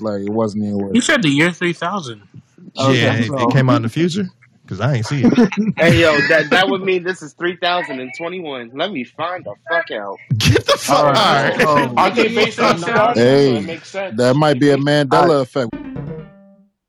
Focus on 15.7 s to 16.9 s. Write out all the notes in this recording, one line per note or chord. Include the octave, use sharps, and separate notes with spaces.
D4
C4
C#3
D#3
G3